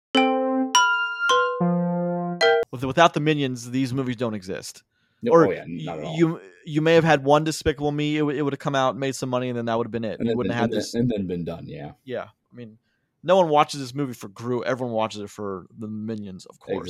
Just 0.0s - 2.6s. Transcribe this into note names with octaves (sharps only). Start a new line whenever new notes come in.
C4 A4 G5
B5 F6
B4 C6
F3
A#4 E5 G5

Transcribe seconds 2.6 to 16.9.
with, without the minions, these movies don't exist. No, or oh yeah, not at all. you you may have had one Despicable Me. It, would- it would have come out, made some money, and then that would have been it. and you wouldn't have had this. and then been done. Yeah, Yeah, I mean, no one watches this movie for Gru. Everyone watches it for the minions, of course.